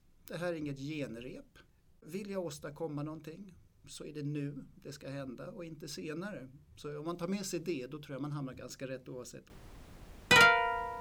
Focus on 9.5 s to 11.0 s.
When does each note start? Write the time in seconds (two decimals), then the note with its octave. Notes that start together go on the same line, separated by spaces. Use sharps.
10.31 B4
10.36 A#4
10.41 F5